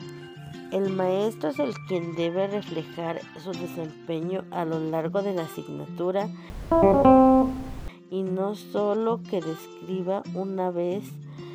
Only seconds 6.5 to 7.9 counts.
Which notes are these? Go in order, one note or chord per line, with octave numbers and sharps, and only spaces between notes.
E4
G3
C#4
C4